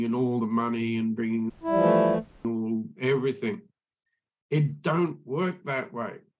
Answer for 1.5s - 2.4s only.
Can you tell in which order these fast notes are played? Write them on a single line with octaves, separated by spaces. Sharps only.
E4 G3 F3 E3 A3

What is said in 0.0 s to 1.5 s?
in all the money and bringing